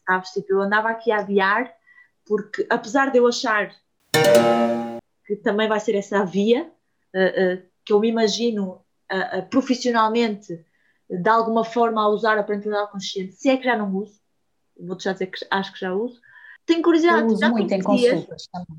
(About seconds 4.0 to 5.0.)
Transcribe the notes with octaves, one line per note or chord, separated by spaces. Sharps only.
D#3
G2
A#2